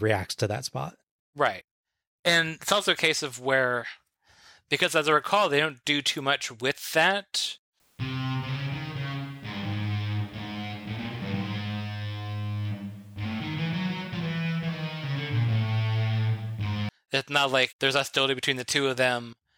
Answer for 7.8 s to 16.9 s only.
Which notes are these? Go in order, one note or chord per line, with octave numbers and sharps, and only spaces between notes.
C3
C3
C#3
D#3
C#3
G#2
G2
G#2
A2
G#2
A2
A#2
B2
G2
G#2
G#2
A2
D#3
E3
F#3
F#3
F3
E3
E3
D#3
C#3
D3
A#2
A2
G#2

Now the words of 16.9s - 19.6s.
It's not like there's hostility between the two of them,